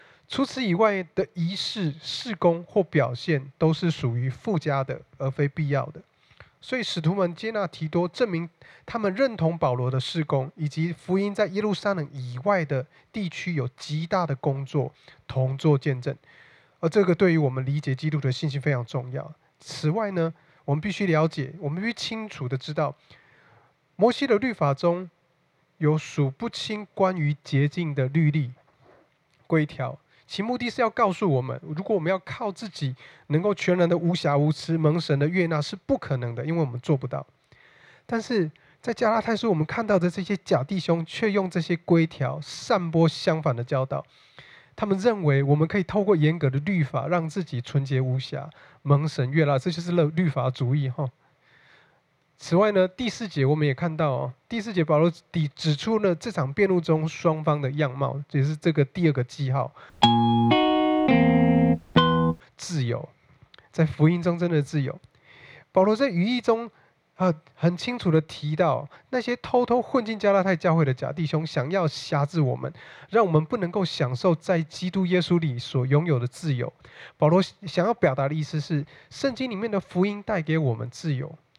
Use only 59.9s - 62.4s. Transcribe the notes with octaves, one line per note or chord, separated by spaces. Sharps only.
A#2 G#5
D#4 F#4
E2 A#3 C4
E2 B4 C6